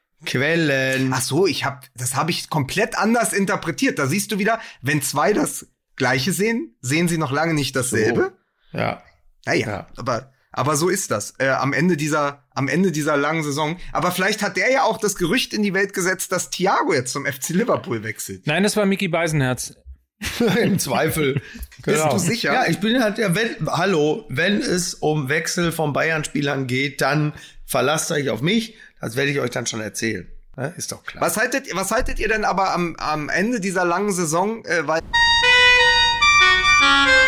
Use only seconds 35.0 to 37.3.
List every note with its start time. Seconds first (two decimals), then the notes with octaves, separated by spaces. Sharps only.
35.14 A#5
35.43 B4
35.79 A#5
36.22 D6
36.41 F#4
36.63 D6
36.81 C#4
37.06 C5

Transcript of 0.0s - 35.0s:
Quellen. Ach so, ich hab, das habe ich komplett anders interpretiert. Da siehst du wieder, wenn zwei das Gleiche sehen, sehen sie noch lange nicht dasselbe. So. Ja. Naja, ja. aber aber so ist das äh, am Ende dieser am Ende dieser langen Saison. Aber vielleicht hat der ja auch das Gerücht in die Welt gesetzt, dass Thiago jetzt zum FC Liverpool wechselt. Nein, das war Mickey Beisenherz. Im Zweifel. Genau. Bist du sicher? Ja, ich bin halt, ja, wenn, hallo, wenn es um Wechsel von Bayern-Spielern geht, dann verlasst euch auf mich. Das werde ich euch dann schon erzählen. Ja, ist doch klar. Was haltet, was haltet ihr denn aber am, am Ende dieser langen Saison, äh, war